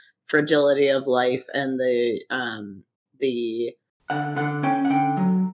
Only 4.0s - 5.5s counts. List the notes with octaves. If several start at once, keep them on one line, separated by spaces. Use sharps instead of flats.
D3 F#5
D3 F#5
C#4 G5
F#5
D3 G5
F#3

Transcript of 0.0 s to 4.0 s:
fragility of life and the um the